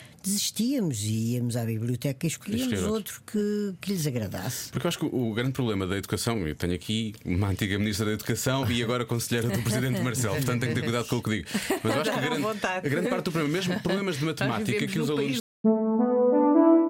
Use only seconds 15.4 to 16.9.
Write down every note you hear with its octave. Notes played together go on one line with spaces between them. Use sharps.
A3
B3
D4
E4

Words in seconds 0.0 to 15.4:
desistíamos e íamos à biblioteca e escolhíamos Escolher outro que, que lhes agradasse. Porque eu acho que o grande problema da educação, eu tenho aqui uma antiga Ministra da Educação e agora Conselheira do Presidente Marcelo, portanto tenho que ter cuidado com o que digo. Mas eu acho que a grande, vontade. a grande parte do problema, mesmo problemas de matemática que os alunos.